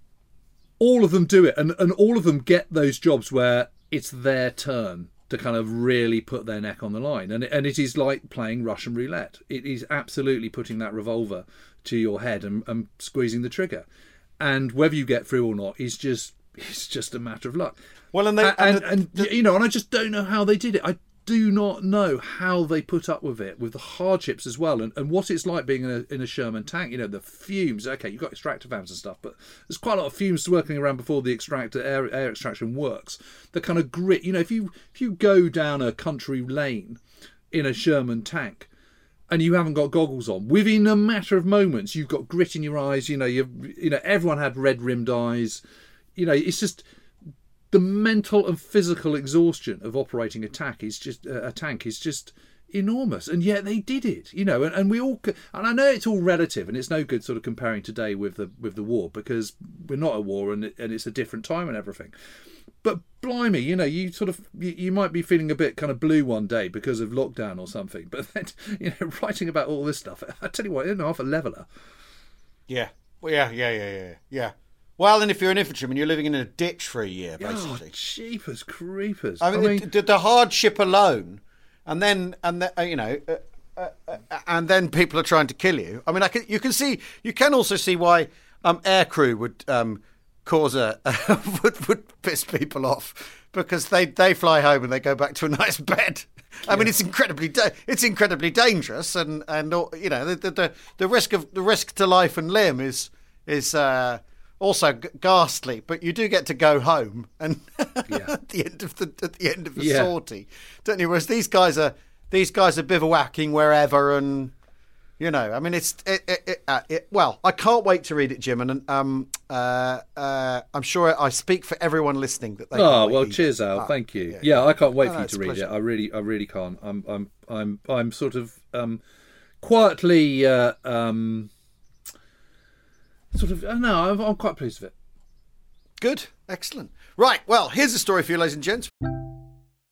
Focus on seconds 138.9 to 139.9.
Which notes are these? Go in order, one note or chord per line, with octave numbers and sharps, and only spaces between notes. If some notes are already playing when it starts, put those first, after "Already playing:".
G1 C3 E4 E5 G5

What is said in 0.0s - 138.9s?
all of them do it, and and all of them get those jobs where it's their turn to kind of really put their neck on the line, and and it is like playing Russian roulette. It is absolutely putting that revolver to your head and, and squeezing the trigger, and whether you get through or not is just it's just a matter of luck. Well, and they- and, and, and the- you know, and I just don't know how they did it. I do not know how they put up with it, with the hardships as well, and, and what it's like being in a, in a Sherman tank. You know, the fumes. Okay, you've got extractor fans and stuff, but there's quite a lot of fumes working around before the extractor air, air extraction works. The kind of grit. You know, if you if you go down a country lane in a Sherman tank, and you haven't got goggles on, within a matter of moments, you've got grit in your eyes. You know, you you know, everyone had red rimmed eyes. You know, it's just the mental and physical exhaustion of operating a tank is just uh, a tank is just enormous and yet they did it you know and, and we all and i know it's all relative and it's no good sort of comparing today with the with the war because we're not at war and, and it's a different time and everything but blimey you know you sort of you, you might be feeling a bit kind of blue one day because of lockdown or something but then you know writing about all this stuff i tell you what it's half a leveler Yeah. Well, yeah, yeah, yeah, yeah, yeah. Well, and if you're an infantryman, you're living in a ditch for a year, oh basically. jeepers creepers I mean, the, the hardship alone, and then and then, uh, you know, uh, uh, uh, and then people are trying to kill you. I mean, I can, you can see, you can also see why um, aircrew would um, cause a would would piss people off because they they fly home and they go back to a nice bed. I mean, it's incredibly da- it's incredibly dangerous, and and you know the, the the the risk of the risk to life and limb is is. Uh, also g- ghastly, but you do get to go home and at the end of the at the end of the Yeah. sortie, don't you? Whereas these guys are these guys are bivouacking wherever, and you know, I mean, it's it, it, it, uh, it well, I can't wait to read it, Jim, and um, uh, uh, I'm sure I speak for everyone listening that they. Oh well, cheers, Al. Ah, Thank you. Yeah, I can't wait for you to read pleasure. it. I really, I really can't. I'm, I'm, I'm, I'm sort of um, quietly, uh, um, sort of. Uh, no, I'm, I'm quite pleased with it. Good, excellent. Right, well, here's a story for you, ladies and gents.